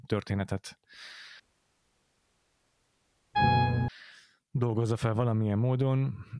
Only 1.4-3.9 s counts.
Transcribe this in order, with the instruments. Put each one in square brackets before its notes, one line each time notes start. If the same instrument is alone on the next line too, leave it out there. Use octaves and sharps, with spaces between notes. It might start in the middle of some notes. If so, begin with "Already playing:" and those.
[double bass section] F#1 D2 B2 [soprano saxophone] G#5